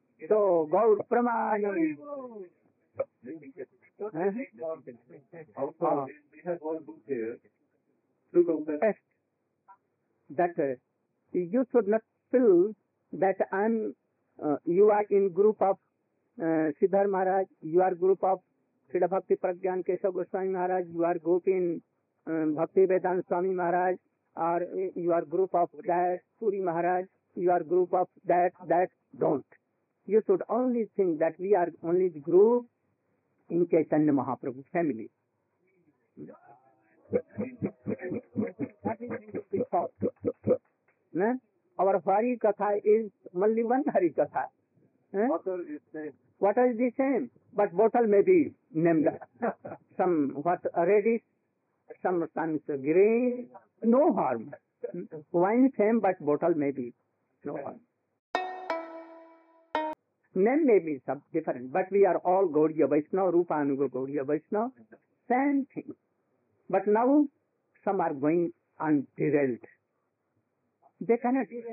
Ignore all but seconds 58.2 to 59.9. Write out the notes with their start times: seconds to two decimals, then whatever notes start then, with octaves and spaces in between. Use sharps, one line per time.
58.35 F#4
58.70 E4
59.75 D#4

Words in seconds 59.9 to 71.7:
Name may be some different, but we are all Gaudiya Vaishnava, Rupa Anuga Gaudiya Vaishnava, same thing. But now some are going on derailed. They cannot